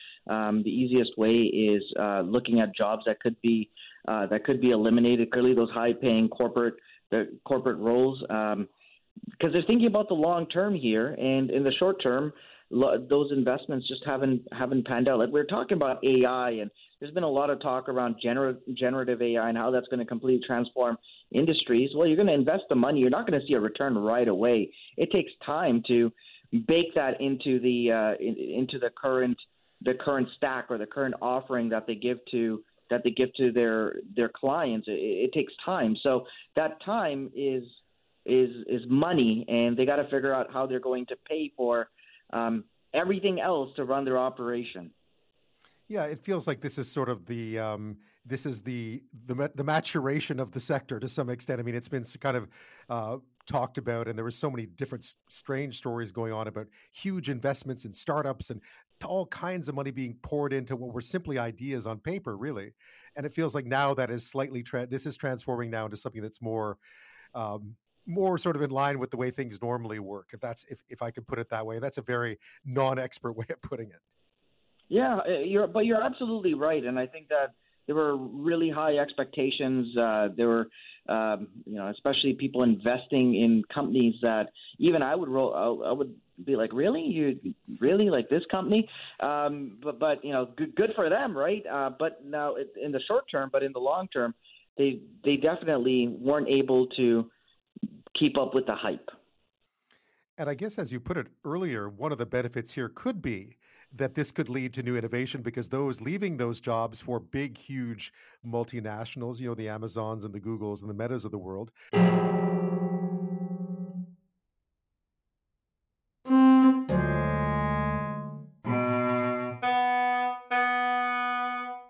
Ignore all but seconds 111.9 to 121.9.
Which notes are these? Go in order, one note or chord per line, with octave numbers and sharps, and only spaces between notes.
F3 F#3 G4 G#4
C4
D2 F3 F#3 G#3 C5
B2
B3
B3